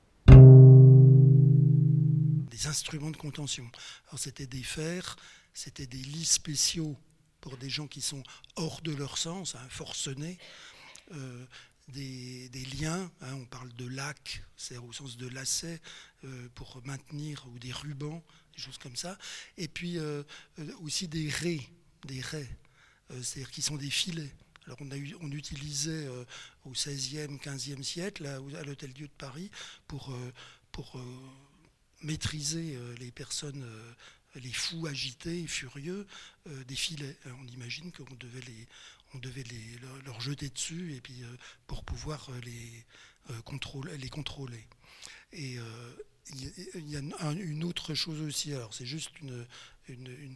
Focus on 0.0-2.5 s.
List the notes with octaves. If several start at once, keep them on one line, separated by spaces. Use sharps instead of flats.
C3 D#3